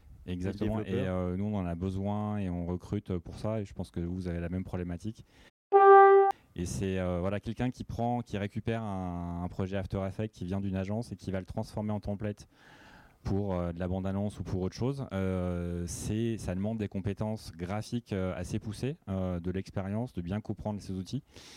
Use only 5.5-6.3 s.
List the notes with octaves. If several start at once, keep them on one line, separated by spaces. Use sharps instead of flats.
G4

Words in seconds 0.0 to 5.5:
Exactement. Et nous, on en a besoin et on recrute pour ça. Et je pense que vous avez la même problématique.